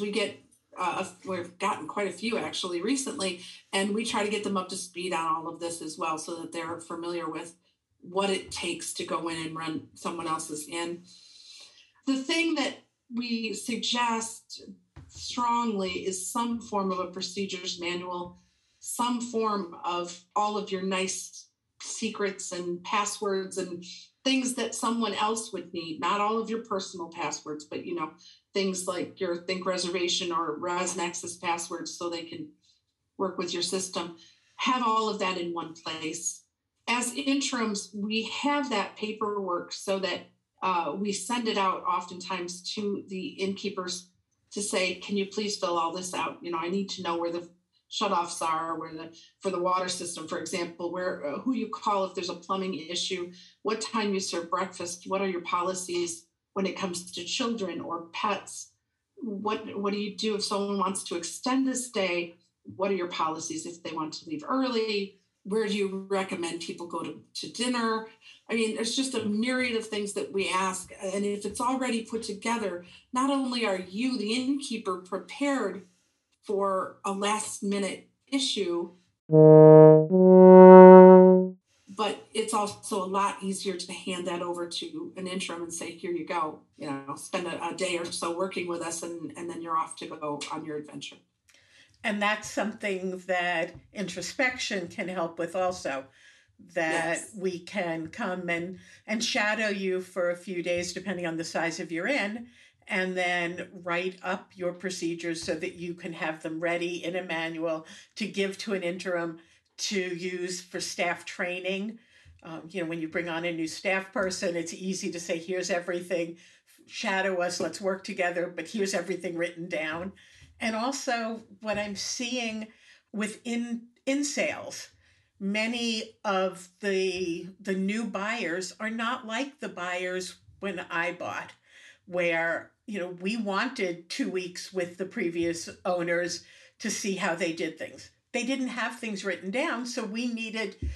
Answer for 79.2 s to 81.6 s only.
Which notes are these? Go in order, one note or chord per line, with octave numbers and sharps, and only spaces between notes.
D#3
F#3